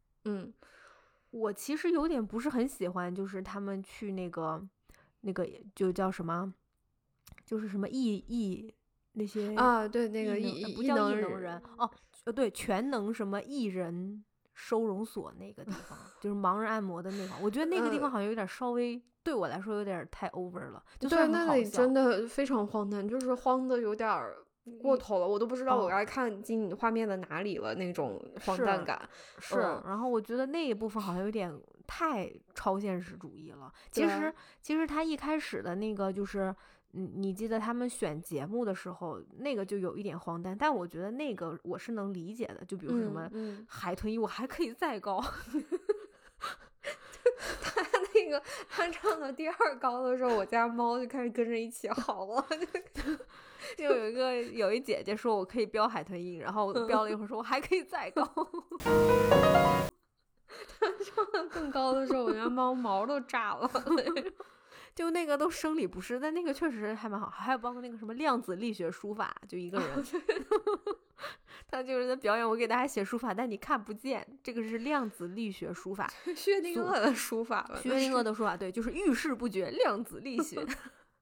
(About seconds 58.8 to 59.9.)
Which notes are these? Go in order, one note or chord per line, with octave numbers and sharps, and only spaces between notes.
A#1 G#2 D#3 A#3 A#4
B4
D#2 C#3 F#3 B3 C#5
D#5
F5
B5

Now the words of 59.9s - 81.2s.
他唱到更高的时候，我家猫毛都炸了。就那个都生理不适，但那个确实还蛮好，还有包括那个什么量子力学书法，就一个人，他就是在表演我给大家写书法，但你看不见，这个是量子力学书法，薛定谔的书法了，薛定谔的书法对，就是遇事不决，量子力学。